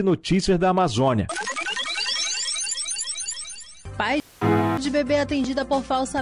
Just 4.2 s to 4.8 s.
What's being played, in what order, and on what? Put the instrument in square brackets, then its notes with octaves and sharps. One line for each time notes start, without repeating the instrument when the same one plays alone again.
[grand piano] G#2 E3 B3 E4 G#4